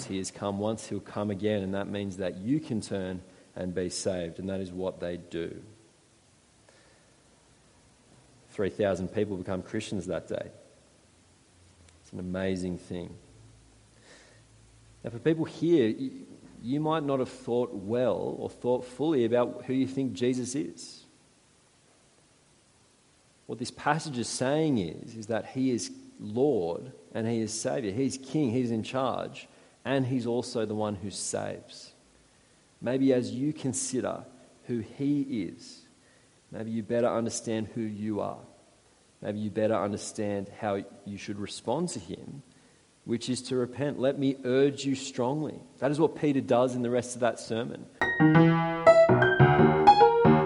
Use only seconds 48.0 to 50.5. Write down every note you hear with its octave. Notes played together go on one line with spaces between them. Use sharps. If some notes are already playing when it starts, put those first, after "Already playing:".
A#6
D#3
E3
E5
B1
G6
D2
D#2
G#5
A#4
D#2